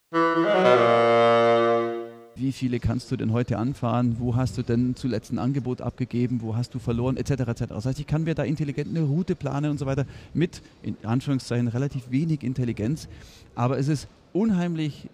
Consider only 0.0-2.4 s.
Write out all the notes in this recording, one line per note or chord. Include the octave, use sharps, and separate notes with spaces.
E3
E3
G#3
F#3
B2
A#2